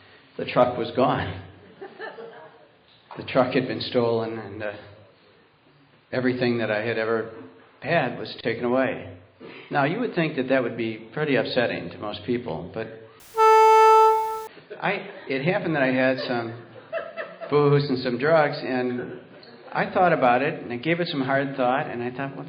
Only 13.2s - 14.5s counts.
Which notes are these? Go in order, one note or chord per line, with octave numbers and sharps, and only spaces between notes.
A4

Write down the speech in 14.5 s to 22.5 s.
I, it happened that I had some booze and some drugs, and I thought about it and I gave it some hard thought and I thought, well,